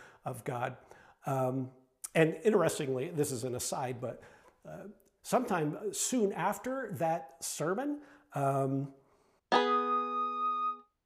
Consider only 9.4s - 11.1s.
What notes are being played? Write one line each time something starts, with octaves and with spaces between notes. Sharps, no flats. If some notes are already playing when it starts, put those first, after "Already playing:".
B3 G#4 B4 D#6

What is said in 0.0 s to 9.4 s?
of God. Um, and interestingly, this is an aside, but uh, sometime soon after that sermon, um,